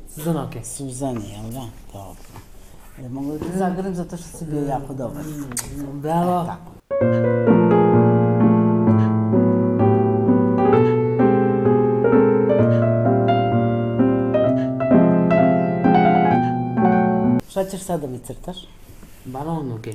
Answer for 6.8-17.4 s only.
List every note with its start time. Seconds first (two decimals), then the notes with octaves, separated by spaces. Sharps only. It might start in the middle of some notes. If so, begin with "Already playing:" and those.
6.91 C#5
7.01 A#2 C5
7.24 B4
7.47 F3 A3 A#4
7.71 G#4
7.93 A#2
8.40 F3 A3
8.87 A2
9.33 F#3 B3
9.79 A2 G4
10.26 F#3 B3
10.58 G4
10.65 G#4
10.73 B2 A4
11.19 G#3 C4 G4
11.65 B2 G#4
12.04 A#4
12.12 G#3 C4 A4
12.49 D5
12.58 A#2 D#5
12.82 E5
13.05 G3 C4 F5
13.28 F5
13.51 A#2
13.98 G3 C4
14.34 D#5
14.44 C3 E5
14.80 E5
14.91 F3 G#3 C4 D#5
15.31 E5
15.38 C3 F5
15.84 F3 G#3 C4 G5
15.94 F#5
16.05 F5
16.15 F#5
16.25 G#5
16.30 B2 G5
16.77 A3 G5
16.82 F#3 F#5
16.92 G5
17.24 B2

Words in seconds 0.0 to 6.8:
Suzanoke. Suzani, jel da? Dobro. Ne mogu da te zagrlim zato što si bio jako dobar. Bravo. E, tako.